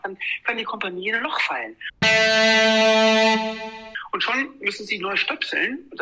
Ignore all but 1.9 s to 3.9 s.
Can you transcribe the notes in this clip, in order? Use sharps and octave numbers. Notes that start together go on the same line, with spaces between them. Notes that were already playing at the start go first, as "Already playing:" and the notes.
A3